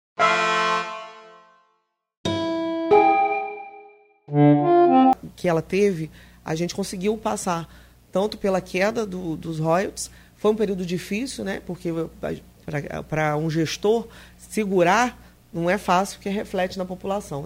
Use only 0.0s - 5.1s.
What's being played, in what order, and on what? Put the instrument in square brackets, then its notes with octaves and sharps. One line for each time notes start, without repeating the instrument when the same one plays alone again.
[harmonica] F3 A3 [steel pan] E5 F5
[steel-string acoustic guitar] E4
[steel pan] G#4 [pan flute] G5
[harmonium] D3
F4
C4